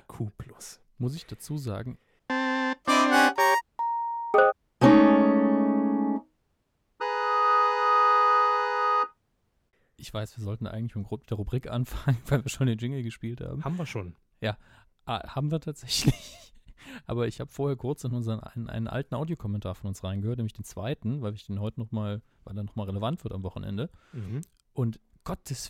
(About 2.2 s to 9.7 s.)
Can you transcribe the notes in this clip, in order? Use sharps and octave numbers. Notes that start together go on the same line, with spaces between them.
C4 A5
C4 D4 E4 D5 D#5
C#4 G4 F#5
G4 C#5 A#5
A#5
G#4 C5 D#5 G5 D#6
G#3 A3 C#4 D#4 D5
G#4 B4 A#5 D#6 F#6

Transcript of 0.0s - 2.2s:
Q. Muss ich dazu sagen,